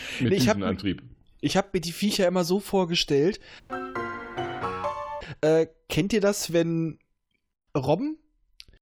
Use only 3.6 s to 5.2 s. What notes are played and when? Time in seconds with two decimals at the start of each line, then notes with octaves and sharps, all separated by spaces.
3.70 C4 F#4 E6 G6
3.95 G1 A#3 F4 C6 F6 B6
4.37 G1 C3 F4 F#5 F#7
4.61 F#2 A#4 G#5 C#6 E6
4.84 D5 A5 C6 C#6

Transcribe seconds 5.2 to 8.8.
Äh, kennt ihr das, wenn Robben